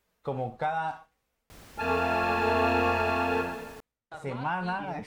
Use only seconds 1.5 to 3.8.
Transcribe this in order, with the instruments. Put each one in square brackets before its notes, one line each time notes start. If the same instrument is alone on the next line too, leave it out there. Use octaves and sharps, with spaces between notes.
[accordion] F2 A3 A#3 G#5 A5 F6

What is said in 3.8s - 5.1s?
semana.